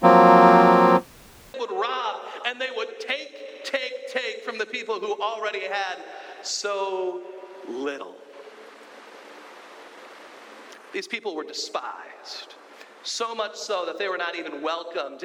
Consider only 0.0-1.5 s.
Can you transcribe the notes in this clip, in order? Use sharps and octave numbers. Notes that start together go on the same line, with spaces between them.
F3 F#3 A#3 C4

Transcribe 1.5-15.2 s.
would rob and they would take, take, take from the people who already had so little. These people were despised. So much so that they were not even welcomed